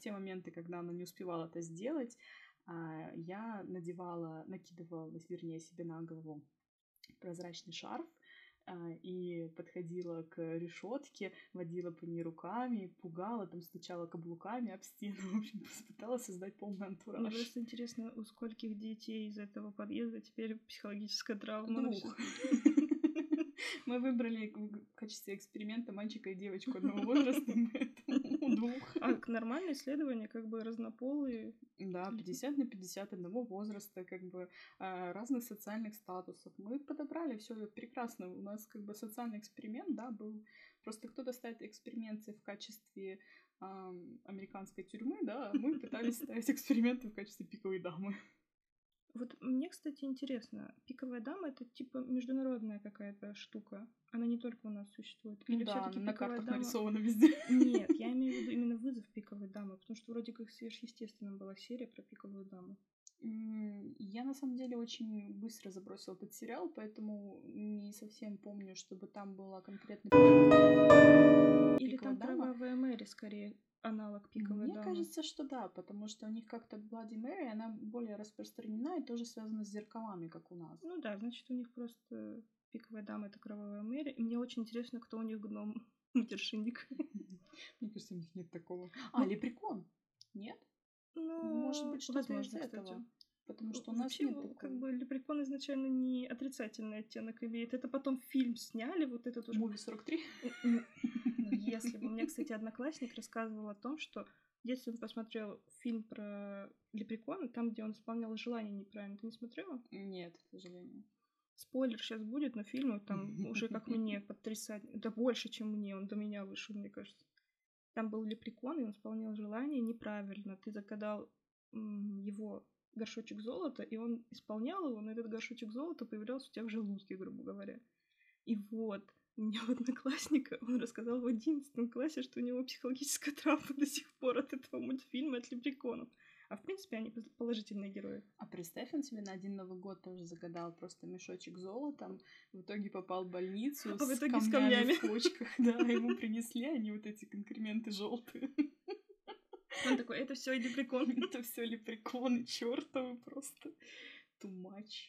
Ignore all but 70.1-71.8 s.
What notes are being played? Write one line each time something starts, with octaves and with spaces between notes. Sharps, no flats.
C3 D#3 B3 D4 G#4 B4
D#5
C3 D#3 B3 D4 G#4 D5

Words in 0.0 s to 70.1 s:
те моменты, когда она не успевала это сделать, а, я надевала, накидывала, вернее, себе на голову прозрачный шарф, и подходила к решетке, водила по ней руками, пугала, там стучала каблуками об стену, в общем, пыталась создать полный антураж. Мне просто интересно, у скольких детей из этого подъезда теперь психологическая травма? Двух. Мы выбрали в качестве эксперимента мальчика и девочку одного возраста, поэтому двух. А нормальное исследование, как бы разнополые. Да, 50 на 50 одного возраста, как бы а, разных социальных статусов. Мы подобрали все прекрасно. У нас как бы социальный эксперимент, да, был. Просто кто-то ставит эксперименты в качестве американской тюрьмы, да, а мы пытались ставить эксперименты в качестве пиковой дамы. Вот мне, кстати, интересно, пиковая дама это типа международная какая-то штука. Она не только у нас существует. Или да, все-таки на картах дама... нарисована везде. Нет, я имею в виду именно вызов пиковой дамы, потому что вроде как сверхъестественным была серия про пиковую даму. Я на самом деле очень быстро забросила этот сериал, поэтому не совсем помню, чтобы там была конкретно